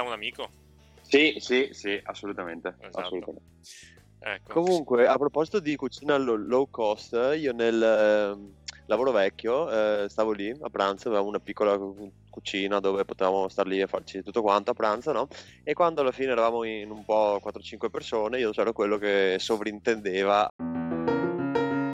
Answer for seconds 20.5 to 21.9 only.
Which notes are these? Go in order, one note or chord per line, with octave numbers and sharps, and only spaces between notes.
E2
E2
E3
C#3 A#4
F3
C#3
C#3 A#4
C#3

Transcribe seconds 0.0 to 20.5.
un amico. Sì, sì, sì, assolutamente. Esatto. assolutamente. Ecco. Comunque, a proposito di cucina low cost, io nel eh, lavoro vecchio eh, stavo lì a pranzo, avevamo una piccola cucina dove potevamo star lì e farci tutto quanto a pranzo, no? E quando alla fine eravamo in un po' 4-5 persone, io ero quello che sovrintendeva